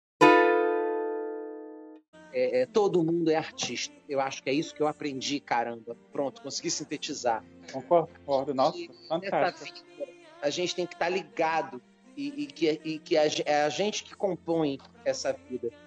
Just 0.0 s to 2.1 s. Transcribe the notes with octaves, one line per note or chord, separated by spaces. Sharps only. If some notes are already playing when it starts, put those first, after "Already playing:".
D#4 F4 A4 B4